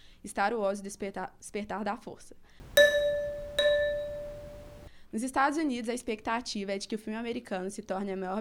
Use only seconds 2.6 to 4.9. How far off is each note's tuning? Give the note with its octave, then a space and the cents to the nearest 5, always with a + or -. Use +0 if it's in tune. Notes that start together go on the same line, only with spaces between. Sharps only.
D5 -10
D5 +0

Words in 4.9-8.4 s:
Nos Estados Unidos, a expectativa é de que o filme americano se torne a maior